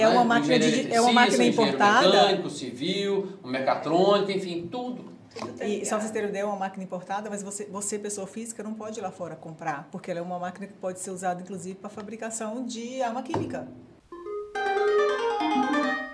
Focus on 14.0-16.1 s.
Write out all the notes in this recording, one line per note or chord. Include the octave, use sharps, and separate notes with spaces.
F4
G#4
G#4 G5
G4 G5
G#4 F5
G#4 D#5
D5
C5
A#4
G#4
D#4 F4
G#4
C4
C5
D4
D5
C4 D#5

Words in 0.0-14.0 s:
E é né? uma máquina de- é uma máquina importada. mecânico, civil, mecatrônico, enfim, tudo. Tudo tá E só pra vocês terem ideia, é uma máquina importada, mas você, você, pessoa física, não pode ir lá fora comprar, porque ela é uma máquina que pode ser usada, inclusive, para fabricação de arma química,